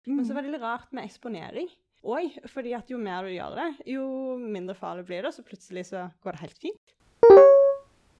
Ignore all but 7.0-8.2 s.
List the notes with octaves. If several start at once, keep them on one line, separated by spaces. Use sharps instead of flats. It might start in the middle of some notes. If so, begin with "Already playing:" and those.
A#4
G4
C#5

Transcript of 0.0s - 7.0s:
Men så er det litt rart med eksponering. Og fordi at jo mer du gjør det, jo mindre farlig blir det, så plutselig så går det helt fint.